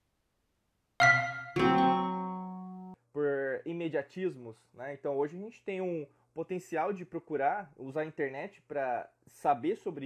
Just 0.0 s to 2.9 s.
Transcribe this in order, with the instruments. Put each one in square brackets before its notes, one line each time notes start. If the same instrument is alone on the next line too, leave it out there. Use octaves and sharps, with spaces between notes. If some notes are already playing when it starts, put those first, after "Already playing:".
[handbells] F5 F6 B6
[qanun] F#3 C4
C#6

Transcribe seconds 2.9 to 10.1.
por imediatismos. Né? Então, hoje a gente tem um potencial de procurar, usar a internet para saber sobre